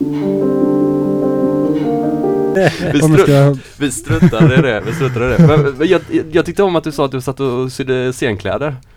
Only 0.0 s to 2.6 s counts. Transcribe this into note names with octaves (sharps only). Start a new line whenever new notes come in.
D3
G3
C4
D3
D3
G3
C4
D3
D#3
A#3
D#4
G4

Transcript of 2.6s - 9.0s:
vi, Om jag stru- ska, vi struntar i det, vi struntar i det. Men, men jag, jag tyckte om att du sa att du satt och sydde scenkläder.